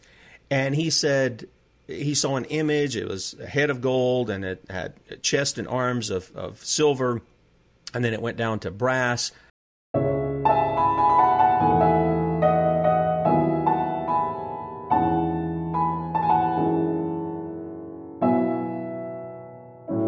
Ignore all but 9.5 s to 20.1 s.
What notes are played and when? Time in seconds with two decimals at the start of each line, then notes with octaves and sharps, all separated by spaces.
9.94 C#2 C#3 G#3 C#4 C#5 E5
10.45 A5
10.49 E5 G#5
10.77 G#5 B5
10.98 G#5 B5
11.09 B5
11.18 F#5 A5
11.39 F#5 A5
11.60 E2 D#3 A3 G#5
11.70 F#5
11.80 E5 G#5
12.42 D#5 F#5
12.84 D#5 F#5
13.25 D#2 D#3 F#3 B3 E4 E5 G#5
13.66 F#5 A5
14.08 G#5 B5
14.90 E2 D#3 G#3 C#4 E4 F#5 A5
15.74 G#5 B5
16.15 A5
16.23 G#5
16.30 F#5 A5
16.56 F#2 E3 G#3 D#4
18.21 B2 F#3 B3 E4 E5 G#5
19.88 A2 F#3 C#4 E4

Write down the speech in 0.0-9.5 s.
and he said he saw an image. It was a head of gold, and it had a chest and arms of, of silver, and then it went down to brass,